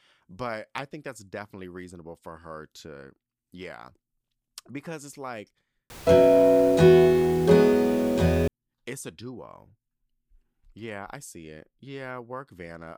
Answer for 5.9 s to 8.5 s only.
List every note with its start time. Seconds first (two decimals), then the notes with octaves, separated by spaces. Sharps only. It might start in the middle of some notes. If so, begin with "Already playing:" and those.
6.07 B2 F#3 C#4 B4 E5
6.77 E2 E3 B3 F#4
7.47 G#2 F#3 B3 E4 G#4 C#5
8.18 E2 B2 B3 E4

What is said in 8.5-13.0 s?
it's a duo. Yeah, I see it. Yeah, work Vanna.